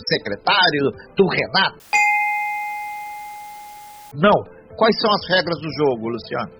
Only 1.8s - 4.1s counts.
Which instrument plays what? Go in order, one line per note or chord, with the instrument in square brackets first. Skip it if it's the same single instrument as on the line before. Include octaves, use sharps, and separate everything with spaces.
[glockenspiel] G#5 C7 D#7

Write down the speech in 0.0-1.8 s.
secretário, do Renato.